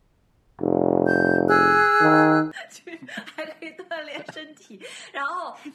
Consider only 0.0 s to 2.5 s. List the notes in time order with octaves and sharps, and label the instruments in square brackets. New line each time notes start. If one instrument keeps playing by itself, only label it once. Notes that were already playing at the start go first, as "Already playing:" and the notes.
[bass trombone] F1
[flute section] G6
G#4 E6 F#6
[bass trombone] D#3